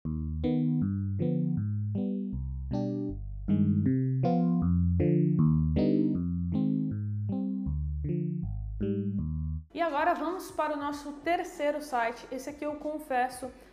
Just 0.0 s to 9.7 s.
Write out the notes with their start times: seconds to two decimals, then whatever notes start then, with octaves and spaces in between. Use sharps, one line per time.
0.05 D#2
0.44 D#3 B3
0.82 G2
1.19 D3 F3 B3
1.57 G#2
1.95 G3 B3
2.33 C2
2.71 B2 G3 D4 G4
3.09 G1
3.48 G2 D#3 G#3
3.86 C3
4.23 F3 B3 F4
4.62 F2
5.00 D3 F3
5.39 D#2
5.76 D3 G3 B3 D#4
6.15 F2
6.52 D#3 G#3 C4
6.91 G#2
7.29 G3 C4
7.66 D2
8.04 D3 F3
8.43 G#1
8.81 G#2 G3
9.19 D#2